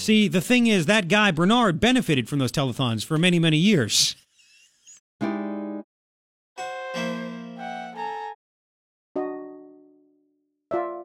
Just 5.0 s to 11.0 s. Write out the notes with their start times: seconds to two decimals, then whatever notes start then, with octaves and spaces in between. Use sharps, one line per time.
5.21 G#3 D#4 E4 G4 D5
6.58 F#4 C5
6.94 F3 A#3 E4
7.58 E5 F#5 G5
7.95 A4 G#5 A#5
9.16 D4 F#4 D#5
10.71 F4 D5 E5